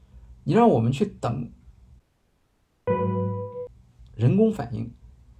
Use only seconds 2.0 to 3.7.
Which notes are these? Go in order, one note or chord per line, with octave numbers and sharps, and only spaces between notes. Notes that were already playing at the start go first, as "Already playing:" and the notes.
G#2 F#3 B4